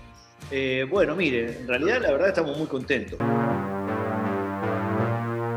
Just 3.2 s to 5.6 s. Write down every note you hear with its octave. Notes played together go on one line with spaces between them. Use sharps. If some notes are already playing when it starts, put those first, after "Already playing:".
Already playing: A#2 C#3
G2
A2
G2
A2
A#2